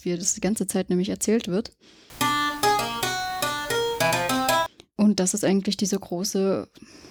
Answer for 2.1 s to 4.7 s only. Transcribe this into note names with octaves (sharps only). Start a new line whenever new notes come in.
D4
G#4
A#3
F#4
D4
A#4
E3
F3
C4
E4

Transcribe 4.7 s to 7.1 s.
Und das ist eigentlich dieser große,